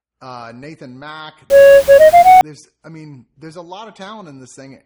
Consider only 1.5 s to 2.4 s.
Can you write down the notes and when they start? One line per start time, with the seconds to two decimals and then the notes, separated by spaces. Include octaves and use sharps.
1.51 C#5
1.89 C#5
2.00 D#5
2.13 F5
2.25 F#5